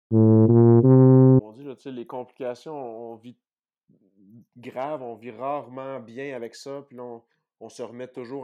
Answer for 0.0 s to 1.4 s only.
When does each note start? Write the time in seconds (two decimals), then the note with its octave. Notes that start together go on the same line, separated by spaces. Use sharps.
0.12 A2
0.48 A#2
0.83 C3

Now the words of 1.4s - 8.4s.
on dit. Là, les complications, on vit grave, on vit rarement bien avec ça, puis on, on se remet toujours